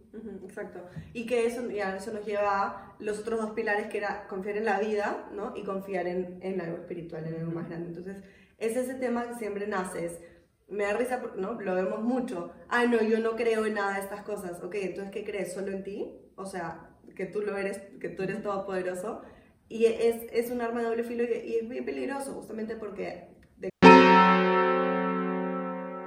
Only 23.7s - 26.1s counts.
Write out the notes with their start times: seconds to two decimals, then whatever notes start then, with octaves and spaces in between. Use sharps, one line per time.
23.82 F#3 C4 A4 A#5 D#7